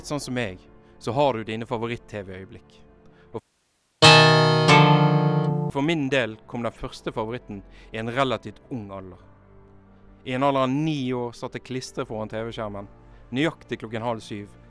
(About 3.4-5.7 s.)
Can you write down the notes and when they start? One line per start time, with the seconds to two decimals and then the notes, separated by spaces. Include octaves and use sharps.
4.03 B2 D#3 D#5 E5 G#5 A5
4.68 D3 F3 A4